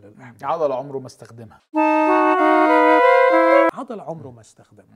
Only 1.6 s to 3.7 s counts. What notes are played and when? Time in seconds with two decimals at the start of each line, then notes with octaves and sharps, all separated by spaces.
1.75 D#4 A5
2.07 F#4
2.37 D#4 F5
2.68 B4
3.00 C5
3.31 E4
3.51 C#5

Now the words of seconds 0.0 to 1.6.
الإحباط عضله عمره ما استخدمها.